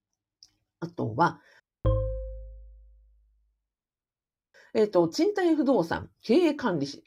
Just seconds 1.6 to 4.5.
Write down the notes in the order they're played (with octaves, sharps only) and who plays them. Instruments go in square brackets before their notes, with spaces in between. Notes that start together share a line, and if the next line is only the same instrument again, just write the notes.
[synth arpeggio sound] G#1 C5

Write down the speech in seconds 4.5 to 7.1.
えっ、と、賃貸不動産経営管理士。